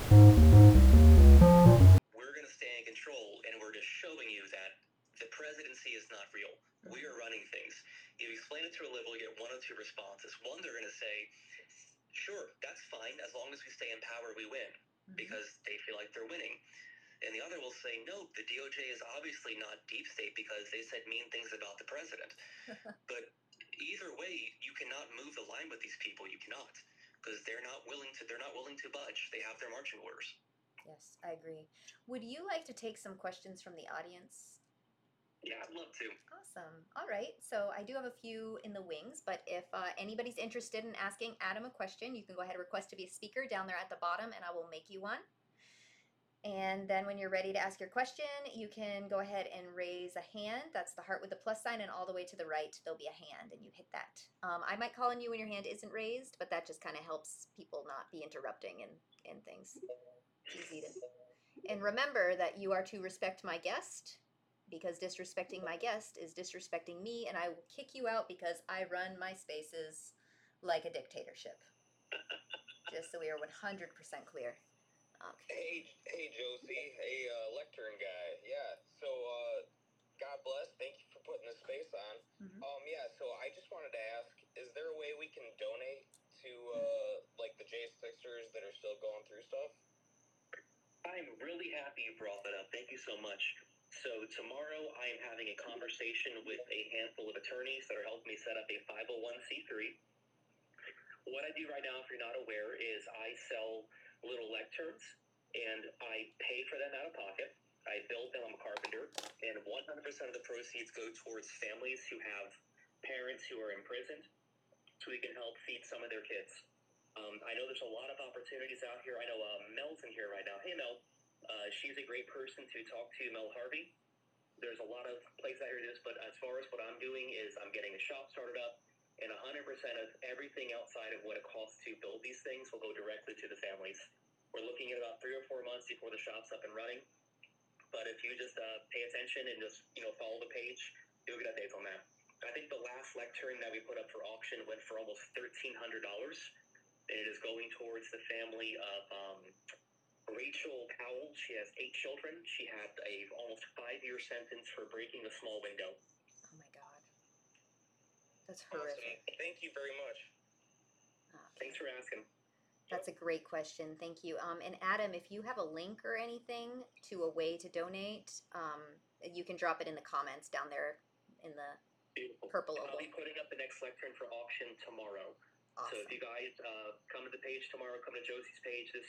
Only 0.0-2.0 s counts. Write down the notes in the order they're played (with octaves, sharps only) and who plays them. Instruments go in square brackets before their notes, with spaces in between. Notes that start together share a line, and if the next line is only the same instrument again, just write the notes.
[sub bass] G#2
D#2
G#2
C2
D#2
C#2
F3
A#2
F#2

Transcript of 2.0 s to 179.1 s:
we're going to stay in control and we're just showing you that the presidency is not real we are running things you explain it to a liberal you get one of two responses one they're going to say sure that's fine as long as we stay in power we win Mhm. because they feel like they're winning And the other will say, no, the DOJ is obviously not deep state because they said mean things about the president. but either way, you cannot move the line with these people. You cannot because they're not willing to. They're not willing to budge. They have their marching orders. Yes, I agree. Would you like to take some questions from the audience? Yeah, I'd love to. Awesome. All right. So I do have a few in the wings, but if uh, anybody's interested in asking Adam a question, you can go ahead and request to be a speaker down there at the bottom, and I will make you one. And then when you're ready to ask your question, you can go ahead and raise a hand. That's the heart with the plus sign, and all the way to the right, there'll be a hand, and you hit that. Um, I might call on you when your hand isn't raised, but that just kind of helps people not be interrupting and, and things. Easy to. And remember that you are to respect my guest, because disrespecting my guest is disrespecting me, and I will kick you out because I run my spaces like a dictatorship. Just so we are 100% clear. Okay. Hey, hey, Josie. Hey, uh, lectern guy. Yeah. So, uh, God bless. Thank you for putting the space on. Mhm. Um, yeah. So I just wanted to ask: Is there a way we can donate to uh, like the J Sixers that are still going through stuff? I'm really happy you brought that up. Thank you so much. So tomorrow I am having a conversation with a handful of attorneys that are helping me set up a 501c3. What I do right now, if you're not aware, is I sell little lecterns and I pay for them out of pocket. I build them, I'm a carpenter, and 100% of the proceeds go towards families who have parents who are imprisoned so we can help feed some of their kids. Um, I know there's a lot of opportunities out here. I know uh, Mel's in here right now. Hey, Mel. Uh, she's a great person to talk to, Mel Harvey. There's a lot of places out here to do this, but as far as what I'm doing is I'm getting a shop started up, and 100% of everything outside of what it costs to build these things will go directly to the families. We're looking at about three or four months before the shop's up and running. But if you just uh, pay attention and just you know follow the page, you'll get updates on that. I think the last lectern that we put up for auction went for almost thirteen hundred dollars, and it is going towards the family of um, Rachel Powell. She has eight children. She had a almost five year sentence for breaking a small window. That's Awesome. Thank you very much. Okay. Thanks for asking. That's a great question. Thank you. Um, and Adam, if you have a link or anything to a way to donate, um, you can drop it in the comments down there in the Beautiful. purple And I'll be putting up the next lectern for auction tomorrow. Awesome. So if you guys uh, come to the page tomorrow, come to Josie's page, this